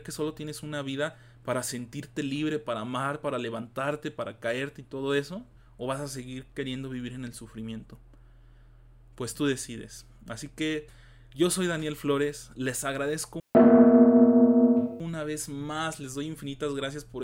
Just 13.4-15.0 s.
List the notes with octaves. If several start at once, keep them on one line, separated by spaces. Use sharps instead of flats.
A#3 B3 F4 A#4 D#5 E5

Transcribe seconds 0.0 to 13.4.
que solo tienes una vida para sentirte libre, para amar, para levantarte, para caerte y todo eso? ¿O vas a seguir queriendo vivir en el sufrimiento? Pues tú decides. Así que yo soy Daniel Flores, les agradezco